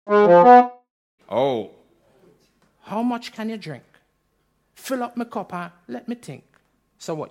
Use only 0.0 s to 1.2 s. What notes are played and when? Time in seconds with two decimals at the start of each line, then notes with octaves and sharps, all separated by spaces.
0.09 G#3
0.25 F3
0.43 B3